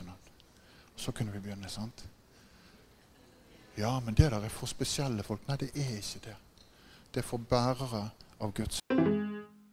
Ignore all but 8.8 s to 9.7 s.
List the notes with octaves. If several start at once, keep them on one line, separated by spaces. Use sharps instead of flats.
C4
E3
G#3